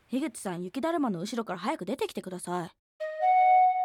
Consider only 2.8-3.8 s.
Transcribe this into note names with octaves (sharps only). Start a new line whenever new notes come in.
D#5
F#5